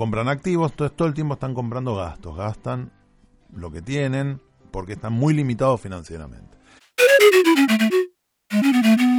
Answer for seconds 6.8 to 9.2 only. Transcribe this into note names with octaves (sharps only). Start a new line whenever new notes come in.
B4
C#5
G#4
F#4
E4
C#4
A3
A3
F#4
G#3
C#4
B3
A3
B3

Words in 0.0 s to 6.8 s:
compran activos, entonces todo el tiempo están comprando gastos, gastan lo que tienen porque están muy limitados financieramente.